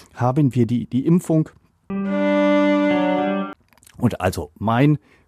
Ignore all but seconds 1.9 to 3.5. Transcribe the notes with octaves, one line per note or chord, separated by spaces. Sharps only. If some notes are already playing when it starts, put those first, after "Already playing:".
Already playing: G3
D4
F#3
G3